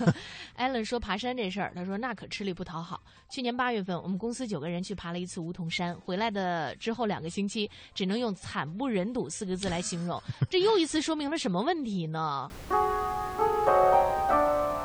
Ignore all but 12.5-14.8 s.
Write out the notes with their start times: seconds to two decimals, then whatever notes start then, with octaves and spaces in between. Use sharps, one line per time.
12.70 F#4 G#4
13.38 G#4 A4
13.67 F#3 C5 D#5 F#5
13.92 G5 A#5
14.29 D4 D5 E5 F#5